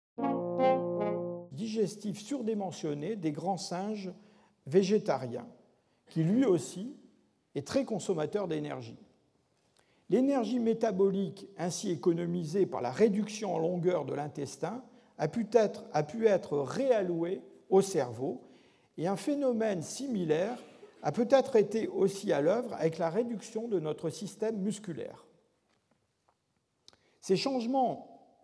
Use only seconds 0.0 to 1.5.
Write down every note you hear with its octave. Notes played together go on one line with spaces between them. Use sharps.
A#2 F3 A#3 C#4
G#3 C4
G#3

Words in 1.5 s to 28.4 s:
digestif surdimensionné des grands singes végétarien, qui lui aussi est très consommateur d'énergie. L'énergie métabolique ainsi économisée par la réduction en longueur de l'intestin a pu être, réallouée au cerveau et un phénomène similaire a peut-être été aussi à l'œuvre avec la réduction de notre système musculaire. Ces changements